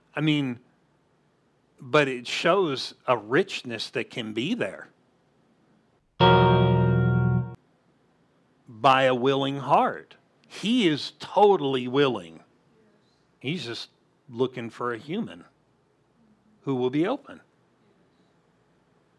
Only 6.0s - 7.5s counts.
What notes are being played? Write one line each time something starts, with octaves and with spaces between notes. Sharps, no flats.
B1 E2 F3 F#4 A#4 C#5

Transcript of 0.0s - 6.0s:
I mean, but it shows a richness that can be there